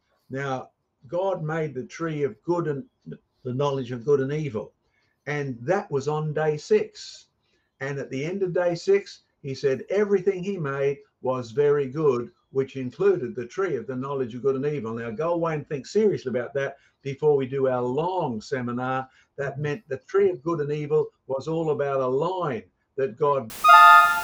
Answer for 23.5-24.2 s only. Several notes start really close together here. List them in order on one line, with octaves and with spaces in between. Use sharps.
D#6 F5 A5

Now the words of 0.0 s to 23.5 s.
Now, God made the tree of good and the knowledge of good and evil. And that was on day six. And at the end of day six, he said everything he made was very good, which included the tree of the knowledge of good and evil. Now, go away and think seriously about that before we do our long seminar. That meant the tree of good and evil was all about a line that God